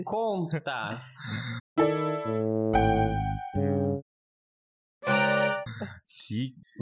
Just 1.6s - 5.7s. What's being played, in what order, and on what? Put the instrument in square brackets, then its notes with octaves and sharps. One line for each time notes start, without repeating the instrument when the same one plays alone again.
[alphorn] D#3 [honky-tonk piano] E4 A4 D5
[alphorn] A2
[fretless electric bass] G#1 [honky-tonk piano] F#5 G5
[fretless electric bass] G2 [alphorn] C#3
[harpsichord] C#2 C#3 C4 [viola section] D5 [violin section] G5 A#5 [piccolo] F#6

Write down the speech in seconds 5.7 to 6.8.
que,